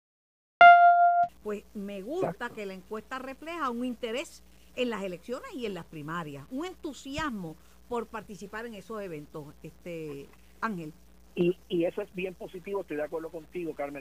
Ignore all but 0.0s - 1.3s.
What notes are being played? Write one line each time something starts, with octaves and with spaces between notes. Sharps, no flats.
F5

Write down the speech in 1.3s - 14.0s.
Pues me gusta que la encuesta refleja un interés en las elecciones y en las primarias. Un entusiasmo por participar en esos eventos, este Ángel. Y, y eso es bien positivo, estoy de acuerdo contigo, Carmen.